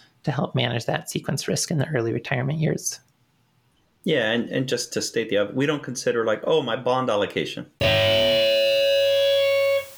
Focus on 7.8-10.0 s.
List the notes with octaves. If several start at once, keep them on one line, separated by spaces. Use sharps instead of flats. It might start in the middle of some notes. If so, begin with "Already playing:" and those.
C#5 E5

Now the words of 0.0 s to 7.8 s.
to help manage that sequence risk in the early retirement years. Yeah, and, and just to state the we don't consider like, oh, my bond allocation